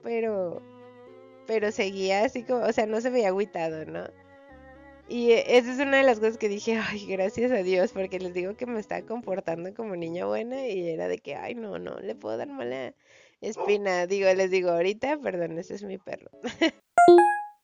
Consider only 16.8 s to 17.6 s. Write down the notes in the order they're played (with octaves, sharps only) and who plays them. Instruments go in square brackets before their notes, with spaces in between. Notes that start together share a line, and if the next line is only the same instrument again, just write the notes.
[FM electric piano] F5
F4
G#5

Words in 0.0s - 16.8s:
pero, pero seguía así como, o sea, no se veía agüitado, ¿no? Y esa es una de las cosas que dije, ay, gracias a Dios, porque les digo que me estaba comportando como niña buena y era de que, ay, no, no, le puedo dar mala espina. Digo, les digo, ahorita, perdón, ese es mi perro.